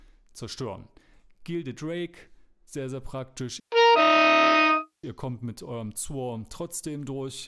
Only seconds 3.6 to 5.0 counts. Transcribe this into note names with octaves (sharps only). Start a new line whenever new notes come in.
A#4 A#5
D#4 E5 D#6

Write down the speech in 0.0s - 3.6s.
zerstören. Gilded Drake sehr, sehr praktisch.